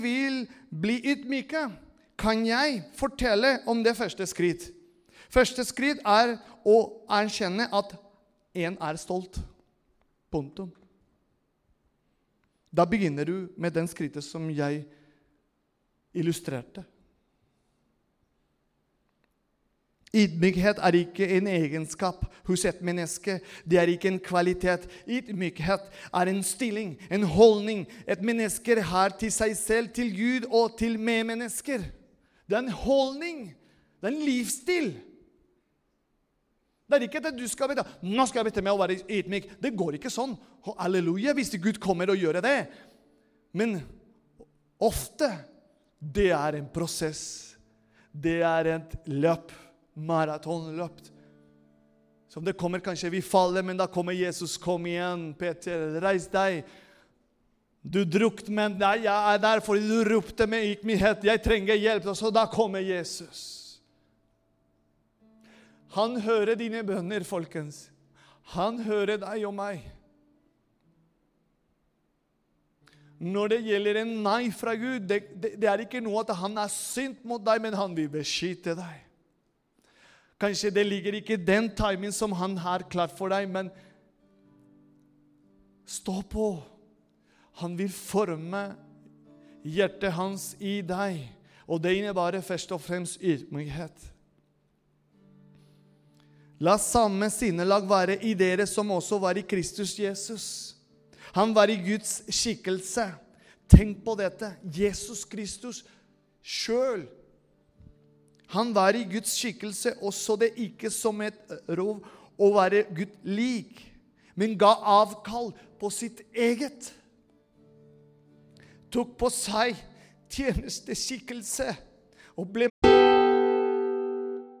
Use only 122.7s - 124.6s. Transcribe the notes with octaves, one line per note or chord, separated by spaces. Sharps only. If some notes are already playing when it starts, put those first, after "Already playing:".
B3 G4 A4